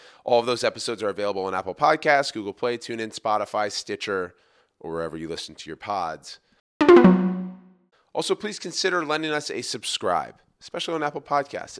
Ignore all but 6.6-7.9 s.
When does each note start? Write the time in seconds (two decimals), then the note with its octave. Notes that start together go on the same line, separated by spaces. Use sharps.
6.81 D4
6.89 F4
6.96 B3
7.04 F#3